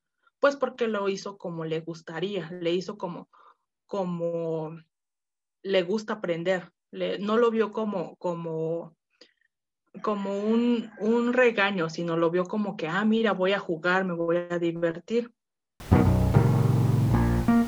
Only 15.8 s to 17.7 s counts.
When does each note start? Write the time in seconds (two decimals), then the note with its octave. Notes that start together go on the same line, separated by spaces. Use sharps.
15.92 F#2 B2 D3 D#3
16.05 B1 F#2
16.33 A2 C3 D#3 G3
17.10 A#1 A#2
17.48 A#3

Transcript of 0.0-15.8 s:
Pues porque lo hizo como le gustaría, le hizo como, como le gusta aprender, no lo vio como, como, como un, un regaño, sino lo vio como que, ah, mira, voy a jugar, me voy a divertir.